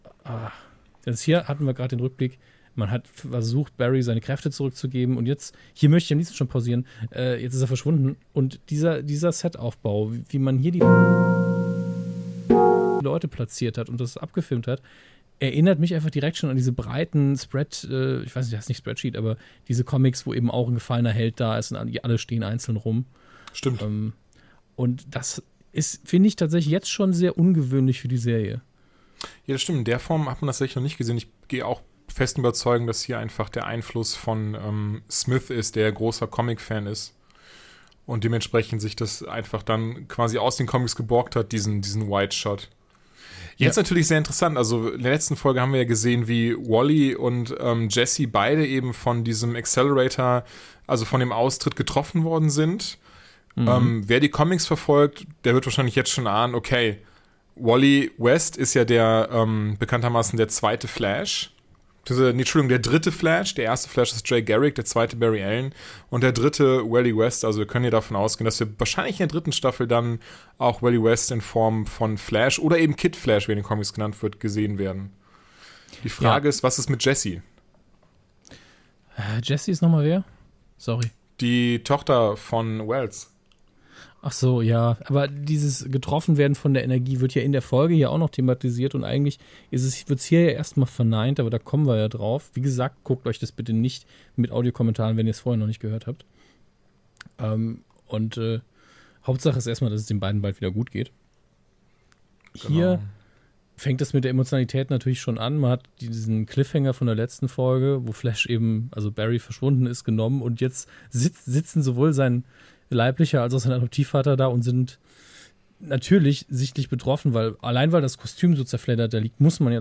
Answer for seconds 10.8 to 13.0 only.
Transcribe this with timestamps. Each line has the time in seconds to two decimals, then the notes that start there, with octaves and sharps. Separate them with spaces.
10.81 A#2 F3 F#3 A#3 A#4 C5
12.50 A#3 F#4 G#4 A#4